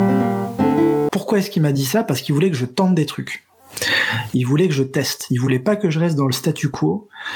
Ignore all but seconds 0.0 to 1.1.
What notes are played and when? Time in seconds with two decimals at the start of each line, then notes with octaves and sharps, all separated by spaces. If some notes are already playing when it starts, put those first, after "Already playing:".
Already playing: A#2 G3
0.08 C4
0.20 A#3
0.59 D2 D3 A3 C4
0.78 E4